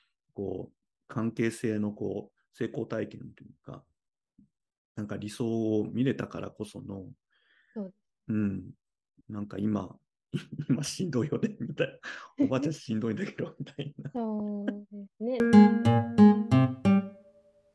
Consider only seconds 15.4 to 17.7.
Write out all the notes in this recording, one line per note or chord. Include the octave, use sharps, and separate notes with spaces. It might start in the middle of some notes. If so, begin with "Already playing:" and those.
Already playing: A#3
G#3
A#2
G#3
C3
G3